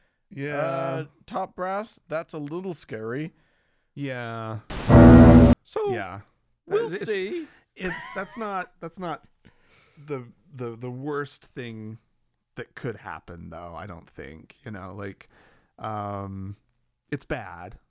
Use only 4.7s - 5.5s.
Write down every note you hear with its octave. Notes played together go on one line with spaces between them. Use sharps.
A#1 E2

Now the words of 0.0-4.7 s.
Yeah. uh, top brass. That's a little scary. yeah.